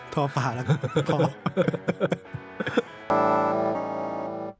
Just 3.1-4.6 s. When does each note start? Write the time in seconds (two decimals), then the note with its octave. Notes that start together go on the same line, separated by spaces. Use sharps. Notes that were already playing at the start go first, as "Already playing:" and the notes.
Already playing: A2 E3 G3 D4 E4
3.74 A2 E3 G3 C#4 D#4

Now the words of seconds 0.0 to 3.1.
ท่อฟ้าแล้วก็ท่อเออ